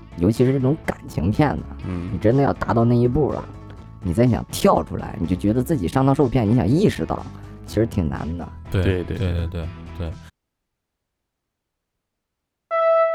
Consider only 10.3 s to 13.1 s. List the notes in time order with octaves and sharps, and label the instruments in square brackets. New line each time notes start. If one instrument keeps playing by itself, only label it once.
[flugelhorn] E5